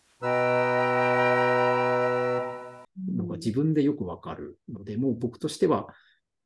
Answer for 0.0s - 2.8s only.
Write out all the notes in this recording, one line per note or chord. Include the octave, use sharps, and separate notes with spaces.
B2 B4 D#5 G5 A#5 E6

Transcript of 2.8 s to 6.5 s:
のが自分でよくわかるので、もう僕としては、